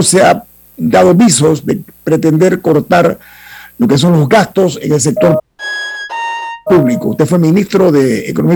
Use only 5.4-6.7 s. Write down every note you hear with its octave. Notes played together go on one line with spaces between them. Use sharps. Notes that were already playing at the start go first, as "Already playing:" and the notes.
G#6
A#5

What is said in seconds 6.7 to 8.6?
público. Usted fue ministro de Economía